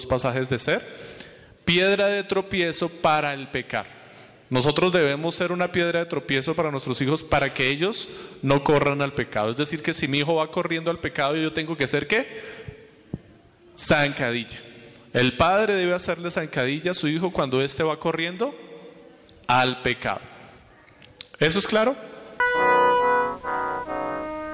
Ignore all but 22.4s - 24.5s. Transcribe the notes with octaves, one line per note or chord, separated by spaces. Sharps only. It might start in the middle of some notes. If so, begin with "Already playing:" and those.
Already playing: B4
F#2 D#3 F#3 B3
C#3 F#3 B3
F#2 D#3 F#3 B3 B4
C#3 F#3 B3 D#4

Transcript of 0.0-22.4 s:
pasajes de ser, piedra de tropiezo para el pecar. Nosotros debemos ser una piedra de tropiezo para nuestros hijos para que ellos no corran al pecado. Es decir, que si mi hijo va corriendo al pecado, yo tengo que ser qué? Zancadilla. El padre debe hacerle zancadilla a su hijo cuando éste va corriendo al pecado. ¿Eso es claro?